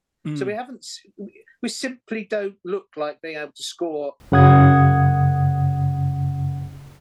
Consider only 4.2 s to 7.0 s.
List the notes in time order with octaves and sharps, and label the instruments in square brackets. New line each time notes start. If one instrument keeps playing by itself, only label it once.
[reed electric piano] F#2 C#3 F#5 D#6 G#6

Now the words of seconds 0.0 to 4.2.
Mm. So we haven't, we simply don't look like being able to score